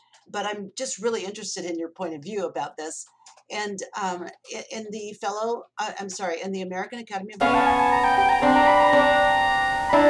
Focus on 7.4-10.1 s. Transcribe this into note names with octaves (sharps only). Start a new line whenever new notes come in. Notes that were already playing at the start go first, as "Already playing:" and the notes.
B3 C#4 F5
A5
G#5
A5
A#5
G5
G5
A#5
C4 D4
A#5
B5
A#5
C4 D4
B5
D4 E4 A#5